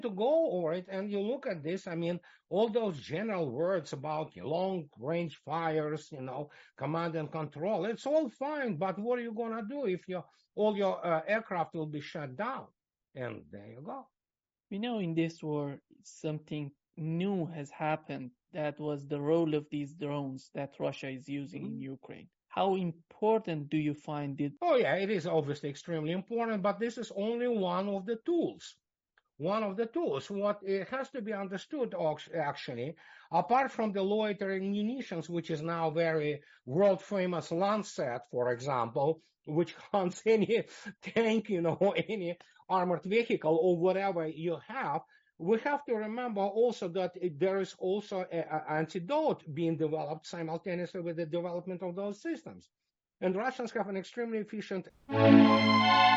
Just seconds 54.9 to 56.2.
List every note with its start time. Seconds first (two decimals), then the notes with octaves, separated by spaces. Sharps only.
55.08 A2 A3 C#4
55.37 C6
55.77 F#5 A5 C6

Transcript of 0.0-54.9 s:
to go over it and you look at this. I mean, all those general words about long range fires, you know, command and control, it's all fine. But what are you going to do if your, all your uh, aircraft will be shut down? And there you go. We know in this war, something new has happened. That was the role of these drones that Russia is using mm-hmm. in Ukraine. How important do you find it? Oh, yeah, it is obviously extremely important, but this is only one of the tools. One of the tools. What it has to be understood actually, apart from the loitering munitions, which is now very world famous Lancet, for example, which hunts any tank, you know, any armored vehicle or whatever you have, we have to remember also that there is also an antidote being developed simultaneously with the development of those systems. And Russians have an extremely efficient